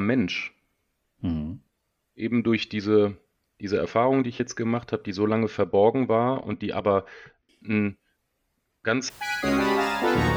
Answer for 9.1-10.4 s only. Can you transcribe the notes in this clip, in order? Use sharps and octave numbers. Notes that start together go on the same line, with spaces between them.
G#5 F#6 B6 D7
C#2 G#3 C#4 F#4 D#6 C7
F#4 G4 D5 A5 B5 D#6
F5 G#5 A#5 A6 E7
B3 D4 F4 A4 B4
A#1 D#2 F#3 D#4 A#5 C#6